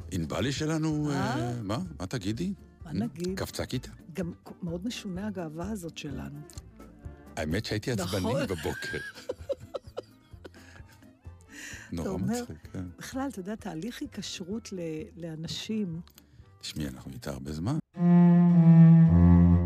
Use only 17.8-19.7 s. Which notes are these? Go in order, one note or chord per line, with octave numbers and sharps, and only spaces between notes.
F3
E3
F2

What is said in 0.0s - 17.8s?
ענבלי שלנו, אה? מה? מה תגידי? מה נגיד? קפצה כיתה. גם מאוד משונה הגאווה הזאת שלנו. האמת שהייתי עצבני נכון. בבוקר. נורא מצחיק, כן. בכלל, אתה יודע, תהליך היקשרות לאנשים, תשמעי, אנחנו איתה הרבה זמן.